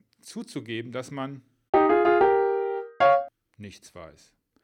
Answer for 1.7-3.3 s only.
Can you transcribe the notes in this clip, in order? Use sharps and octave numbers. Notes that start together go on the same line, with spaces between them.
D#4 G4
F4 G#4
F4 G#4
G4 A#4
C#5 F5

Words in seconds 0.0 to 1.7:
zuzugeben, dass man